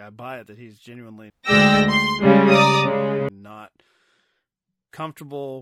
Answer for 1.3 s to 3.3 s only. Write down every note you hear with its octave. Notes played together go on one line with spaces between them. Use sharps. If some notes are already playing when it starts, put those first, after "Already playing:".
D2 G#3 D5 G5 E6 A#6
C6
C#3 G3 G#3
D5 A#5 D#6
C#3 G#3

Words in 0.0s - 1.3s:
I buy it that he's genuinely